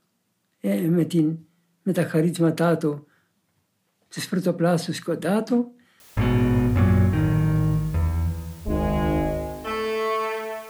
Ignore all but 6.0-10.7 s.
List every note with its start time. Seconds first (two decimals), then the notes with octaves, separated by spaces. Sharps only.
6.17 A1 G#2 B2
6.75 F#2 A#2 F#3
7.12 A1 D#3
7.94 E2
8.67 D#1 G#1 C#2 G#3
9.65 A3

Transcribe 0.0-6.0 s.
ε, με, την, με τα χαρίσματά του τους πρωτοπλάστους κοντά του